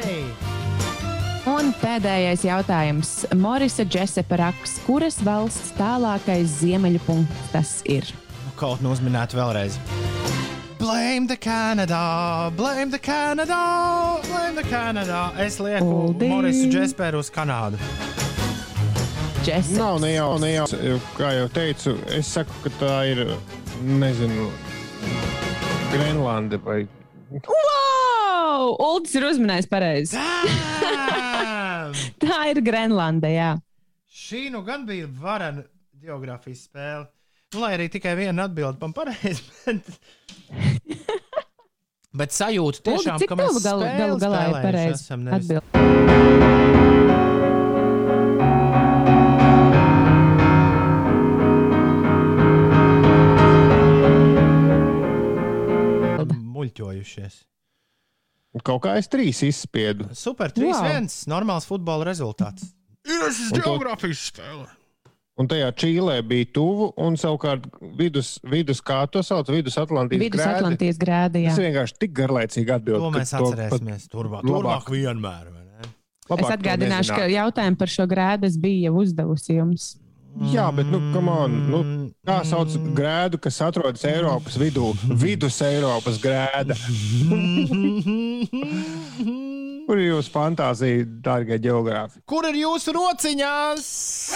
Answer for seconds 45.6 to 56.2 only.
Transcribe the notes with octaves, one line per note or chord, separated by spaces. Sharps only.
F2 C#3 F3 G#3 B3
F2 C#3 F3 G#3 B3
F2 C#3 F3 G#3 B3
F2 C#3 F3 G#3 B3
A#2 G#3 C#4 F#4
A#2 G#3 C#4 F#4
A#2 G#3 C#4 F#4
A#2 G#3 C#4 F#4
C#2 B2 A#3 C#4 F#4
C#2 B2 A#3 C#4 F#4
C#2 B2 A#3 C#4 F#4
C#2 B2 A#3 C#4 F#4
G#1 F#2 D#3
G#1 F#2 D#3
G#1 F#2 D#3
G#1 F#2 D#3
F#2 D#3 G#3 B3 D#4
F#2 D#3 G#3 B3 D#4
F#2 D#3 G#3 B3 D#4
F#2 D#3 G#3 B3 D#4
G#1 F#2 D#3 G#3 D#4
G#1 F#2 D#3 G#3 D#4
G#1 F#2 D#3 G#3 D#4
G#1 F#2 D#3 G#3 D#4
D#2 D#3 G#3 C#4
D#2 D#3 G#3 C#4
D#2 D#3 G#3 C#4
D#2 D#3 G#3 C#4
A#2 F3 G#3
A#2 F3 G#3
A#2 F3 G#3
A#2 F3